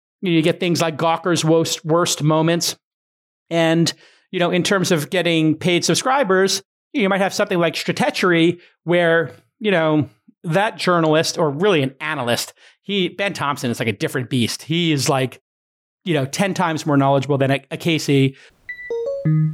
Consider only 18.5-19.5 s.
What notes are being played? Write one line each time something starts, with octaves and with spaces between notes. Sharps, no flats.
B6
A#4
C#5
D#3